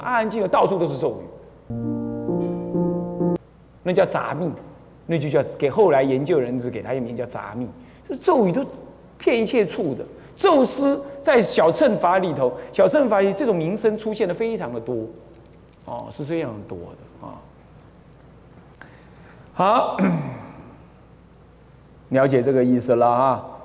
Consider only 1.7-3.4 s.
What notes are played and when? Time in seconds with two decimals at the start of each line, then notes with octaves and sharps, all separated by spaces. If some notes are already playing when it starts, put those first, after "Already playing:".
Already playing: A#2 A#3
1.83 D4
2.28 F3
2.74 F3
3.20 F3